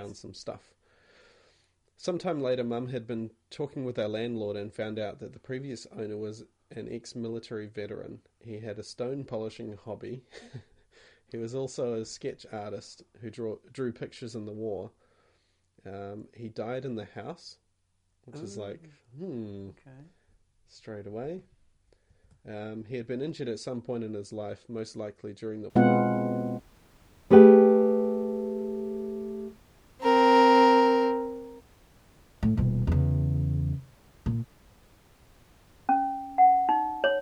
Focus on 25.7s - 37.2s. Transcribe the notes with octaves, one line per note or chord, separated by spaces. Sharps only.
B2 G#3 B3 C4 F4 F#5
A3 G4 G#4 B4 G5
C4 A#4
A2
D#1 B2
E2 C#3
A#2
C#4
F#5
D#4
C#5